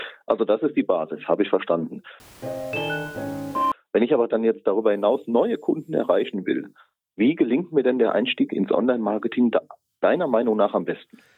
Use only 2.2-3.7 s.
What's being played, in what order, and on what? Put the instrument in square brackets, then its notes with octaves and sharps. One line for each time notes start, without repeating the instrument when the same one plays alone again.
[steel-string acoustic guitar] C3 D#5
[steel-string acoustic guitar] D3 D#3 G#5 [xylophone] E7 G7
[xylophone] F#6
[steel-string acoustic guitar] G#2 D#3 C#4
[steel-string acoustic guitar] C#4 D#4 G4 [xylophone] C6